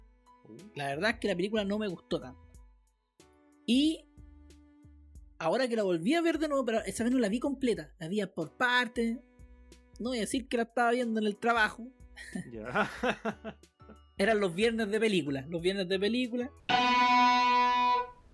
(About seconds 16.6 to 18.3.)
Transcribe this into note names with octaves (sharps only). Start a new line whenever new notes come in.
B4 F#5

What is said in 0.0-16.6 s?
Uh, La verdad es que la película no me gustó tanto. Y ahora que la volví a ver de nuevo, pero esa vez no la vi completa, la vi por partes. No voy a decir que la estaba viendo en el trabajo. ya. Eran los viernes de película. Los viernes de película.